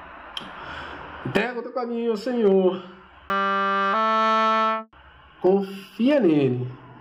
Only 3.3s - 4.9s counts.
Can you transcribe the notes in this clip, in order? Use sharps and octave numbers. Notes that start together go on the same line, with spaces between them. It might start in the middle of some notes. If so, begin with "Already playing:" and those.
Already playing: G3
A3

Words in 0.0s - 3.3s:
Entrega o teu caminho ao Senhor,